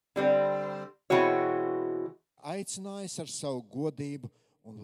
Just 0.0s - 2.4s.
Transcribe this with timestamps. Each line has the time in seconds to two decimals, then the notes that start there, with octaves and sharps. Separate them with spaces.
0.16 D3 G3 C4
1.10 B2 E3 G#3 C4 F#4 C#5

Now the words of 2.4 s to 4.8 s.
aicinājis ar savu godību un